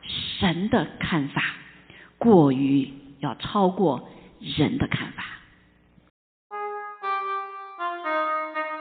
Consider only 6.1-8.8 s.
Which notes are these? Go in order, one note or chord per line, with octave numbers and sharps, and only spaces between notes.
G#4
G4
F4
D#4
D#4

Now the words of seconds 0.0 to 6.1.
神的看法，过于要超过。人的看法，